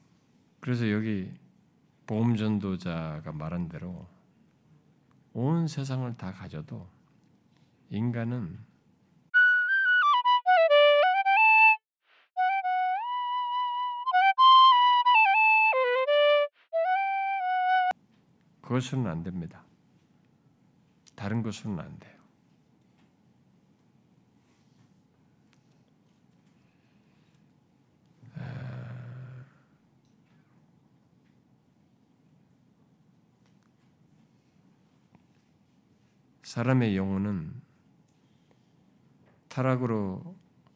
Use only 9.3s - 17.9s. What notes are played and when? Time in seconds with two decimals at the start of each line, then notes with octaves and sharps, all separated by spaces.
9.34 F#6
9.68 G6
9.85 F#6
10.02 D6
10.14 B5
10.24 B5
10.46 F#5
10.57 E5
10.69 D5
11.03 F#5
11.14 G5
11.25 G5
11.37 A5
12.37 F#5
12.49 G5
12.63 F#5
13.03 B5
14.05 C6
14.13 F#5
14.22 G5
14.38 C6
14.72 B5
15.05 B5
15.15 A5
15.26 G5
15.34 A5
15.73 C5
15.84 B4
15.96 C5
16.07 D5
16.73 E5
16.85 F#5
16.96 G5
17.40 F#5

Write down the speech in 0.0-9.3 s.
그래서 여기 보험 전도자가 말한 대로 온 세상을 다 가져도 인간은